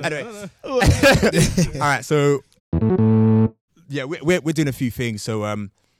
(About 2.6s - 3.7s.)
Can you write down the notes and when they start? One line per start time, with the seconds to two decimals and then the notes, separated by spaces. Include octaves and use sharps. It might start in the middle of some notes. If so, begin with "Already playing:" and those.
2.73 E2
2.81 A2
2.90 F#3
2.98 A2